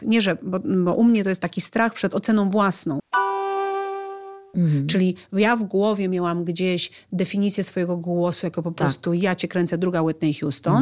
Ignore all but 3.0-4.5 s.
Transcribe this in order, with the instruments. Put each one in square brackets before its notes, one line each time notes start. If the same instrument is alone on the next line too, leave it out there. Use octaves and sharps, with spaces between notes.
[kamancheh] G4 [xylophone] B5 D6 F#6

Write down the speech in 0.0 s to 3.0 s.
Nie, że, bo, bo u mnie to jest taki strach przed oceną własną.